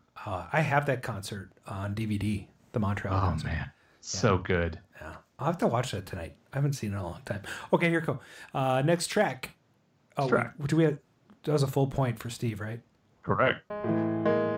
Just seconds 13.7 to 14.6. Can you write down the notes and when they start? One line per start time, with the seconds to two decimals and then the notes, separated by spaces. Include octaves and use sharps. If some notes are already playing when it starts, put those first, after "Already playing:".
Already playing: G#3
13.84 A2 E3
14.25 G#3 A#3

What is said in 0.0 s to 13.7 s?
Uh, I have that concert on DVD, the Montreal Oh concert. man, so good. Yeah. I'll have to watch that tonight. I haven't seen it in a long time. Okay, here we go. Uh, next track. Oh, Track. do we have, that was a full point for Steve, right? Correct.